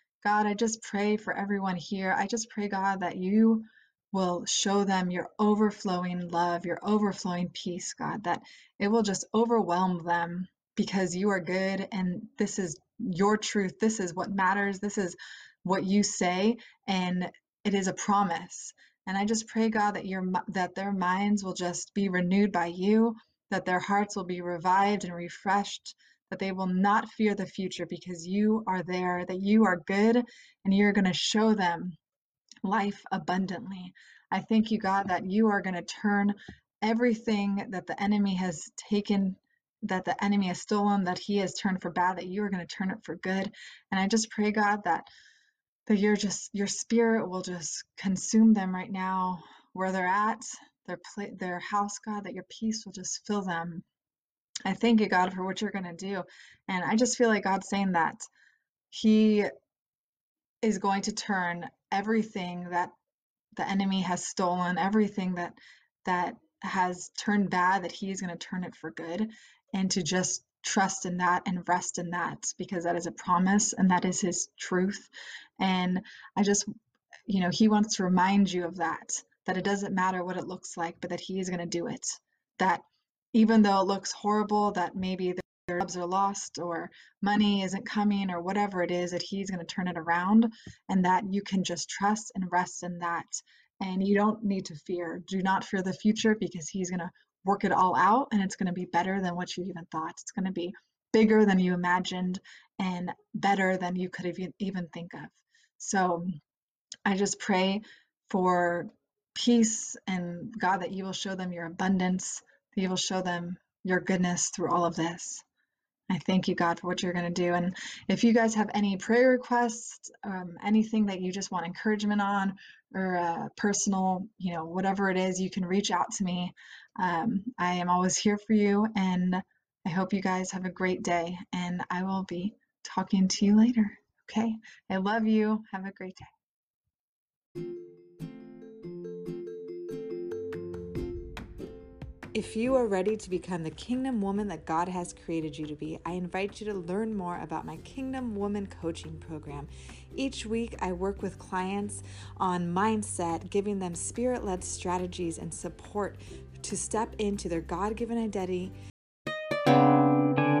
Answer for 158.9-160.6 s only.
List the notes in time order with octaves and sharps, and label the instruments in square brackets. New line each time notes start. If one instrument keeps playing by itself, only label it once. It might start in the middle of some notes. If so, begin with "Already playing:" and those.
[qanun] D#5
D5
[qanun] C#3 B3 C4 [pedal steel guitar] D4
[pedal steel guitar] D3 D4 G#5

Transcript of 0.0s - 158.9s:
God, I just pray for everyone here. I just pray, God, that you will show them your overflowing love, your overflowing peace, God, that it will just overwhelm them because you are good and this is your truth. This is what matters. This is what you say and it is a promise. And I just pray, God, that your that their minds will just be renewed by you, that their hearts will be revived and refreshed, that they will not fear the future because you are there, that you are good, and you're going to show them life abundantly. I thank you, God, that you are going to turn everything that the enemy has taken, that the enemy has stolen, that he has turned for bad, that you are going to turn it for good. And I just pray, God, that that you're just your spirit will just consume them right now where they're at their play their house god that your peace will just fill them I thank you, God, for what you're going to do. And I just feel like God's saying that He is going to turn everything that the enemy has stolen, everything that that has turned bad, that he is going to turn it for good, and to just trust in that and rest in that because that is a promise and that is His truth. And I just, you know, He wants to remind you of that, that it doesn't matter what it looks like, but that He is going to do it. That even though it looks horrible that maybe their jobs are lost or money isn't coming or whatever it is that he's going to turn it around and that you can just trust and rest in that. And you don't need to fear. Do not fear the future because he's going to work it all out and it's going to be better than what you even thought. It's going to be bigger than you imagined and better than you could have even think of. So i just pray for peace and god that you will show them your abundance that you will show them your goodness through all of this. I thank you, God, for what you're going to do. And if you guys have any prayer requests, um, anything that you just want encouragement on, or uh, personal, you know, whatever it is, you can reach out to me. Um, I am always here for you. And I hope you guys have a great day. And I will be talking to you later. Okay. I love you. Have a great day. If you are ready to become the kingdom woman that God has created you to be, I invite you to learn more about my Kingdom Woman Coaching Program. Each week, I work with clients on mindset, giving them spirit led strategies and support to step into their God given identity,